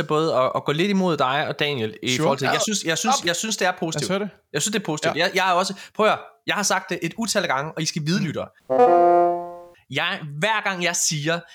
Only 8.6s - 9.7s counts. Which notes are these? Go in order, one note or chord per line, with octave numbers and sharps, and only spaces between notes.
C3
B3
F3